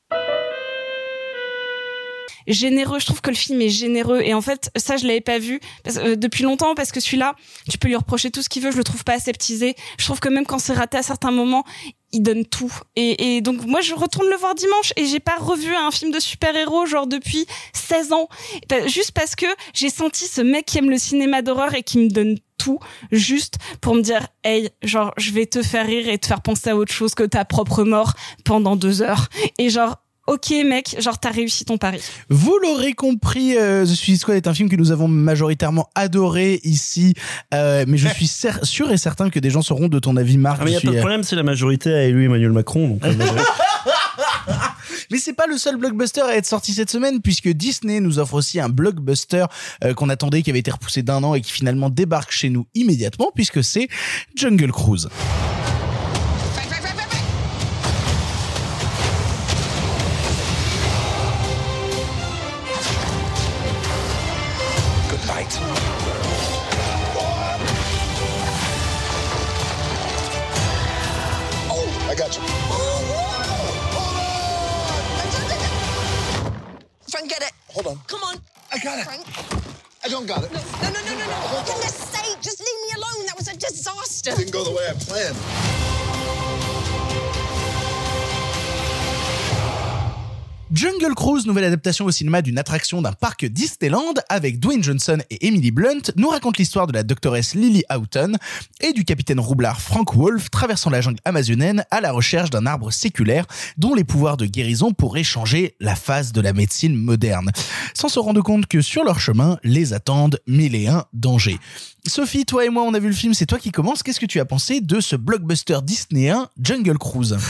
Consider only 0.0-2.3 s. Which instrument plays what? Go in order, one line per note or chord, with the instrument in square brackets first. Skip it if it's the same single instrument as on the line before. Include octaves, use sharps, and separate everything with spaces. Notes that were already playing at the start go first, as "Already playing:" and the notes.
[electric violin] B4 [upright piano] E5
[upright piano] D5
D#5
[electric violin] C5
B4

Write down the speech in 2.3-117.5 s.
généreux. Je trouve que le film est généreux et en fait ça je l'avais pas vu parce- euh, depuis longtemps parce que celui-là tu peux lui reprocher tout ce qu'il veut, je le trouve pas aseptisé. Je trouve que même quand c'est raté à certains moments, il donne tout. Et, donc moi je retourne le voir dimanche et j'ai pas revu un film de super-héros genre depuis 16 ans. Pa- Juste parce que j'ai senti ce mec qui aime le cinéma d'horreur et qui me donne tout juste pour me dire hey genre je vais te faire rire et te faire penser à autre chose que ta propre mort pendant deux heures et genre ok mec genre t'as réussi ton pari Vous l'aurez compris, euh, The Suicide Squad est un film que nous avons majoritairement adoré ici, euh, mais je suis cer- sûr et certain que des gens seront de ton avis, Marc. Ah, mais y a pas suis, de euh, problème, c'est la majorité a élu Emmanuel Macron. Donc, Mais c'est pas le seul blockbuster à être sorti cette semaine puisque Disney nous offre aussi un blockbuster euh, qu'on attendait qui avait été repoussé d'un an et qui finalement débarque chez nous immédiatement puisque c'est Jungle Cruise. Hold on. Come on. I got it. Frank. I don't got it. No, no, no, no, no. no. For goodness sake, just leave me alone. That was a disaster. It Didn't go the way I planned. Jungle Cruise, nouvelle adaptation au cinéma d'une attraction d'un parc Disneyland avec Dwayne Johnson et Emily Blunt, nous raconte l'histoire de la doctoresse Lily Houghton et du capitaine roublard Frank Wolf traversant la jungle amazonienne à la recherche d'un arbre séculaire dont les pouvoirs de guérison pourraient changer la phase de la médecine moderne, sans se rendre compte que sur leur chemin les attendent mille et un dangers. Sophie, toi et moi, on a vu le film, c'est toi qui commence. Qu'est-ce que tu as pensé de ce blockbuster disneyen Jungle Cruise?